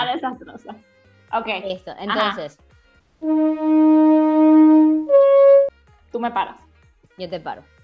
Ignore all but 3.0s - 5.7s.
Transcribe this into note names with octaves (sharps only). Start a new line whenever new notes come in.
D#4
C#5